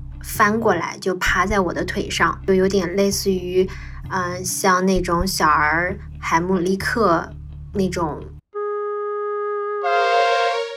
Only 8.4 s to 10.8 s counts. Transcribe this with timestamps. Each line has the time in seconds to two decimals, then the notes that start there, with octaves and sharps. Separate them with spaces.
8.55 G#4
9.84 A#4 C5 C#5 F5